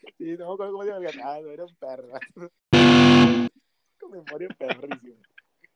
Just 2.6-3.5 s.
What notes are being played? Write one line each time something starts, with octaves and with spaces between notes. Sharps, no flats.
B3 F4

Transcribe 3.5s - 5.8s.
Con memoria perrísima.